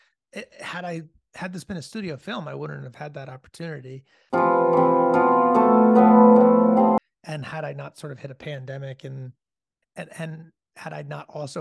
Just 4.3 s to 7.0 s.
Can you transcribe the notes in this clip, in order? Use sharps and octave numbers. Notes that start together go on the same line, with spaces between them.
C3 E3 F3 F4
C3 E3
B2 F3 F4
B2 A3 A4
A2 F3 B3 B4
A2 F3
C3 F3 C4 C5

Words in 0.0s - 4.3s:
It, had I had this been a studio film, I wouldn't have had that opportunity.